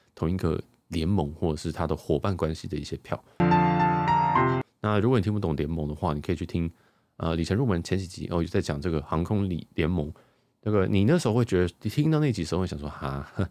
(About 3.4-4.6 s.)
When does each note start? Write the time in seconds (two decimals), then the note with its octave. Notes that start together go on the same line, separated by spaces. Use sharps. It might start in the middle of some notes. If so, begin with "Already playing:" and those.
Already playing: F2 D3 F3 F5
3.51 A5
3.80 A5
4.08 A#5
4.35 F2 C3 F3 C6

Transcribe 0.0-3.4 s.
同一个联盟或者是它的伙伴关系的一些票。